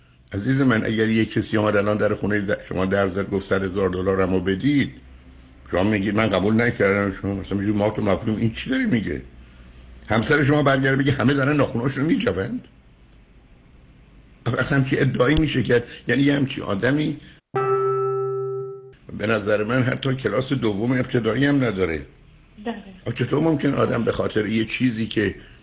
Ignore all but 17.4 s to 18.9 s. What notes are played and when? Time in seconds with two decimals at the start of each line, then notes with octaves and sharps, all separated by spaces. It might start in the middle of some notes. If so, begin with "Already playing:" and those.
17.54 C3 G4 E6